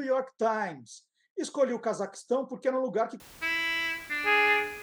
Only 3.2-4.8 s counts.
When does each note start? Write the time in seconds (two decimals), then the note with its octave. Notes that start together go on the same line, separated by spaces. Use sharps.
3.42 E4
4.10 D4
4.26 G#4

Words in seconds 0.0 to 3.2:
York Times: Escolhi o Cazaquistão porque era um lugar que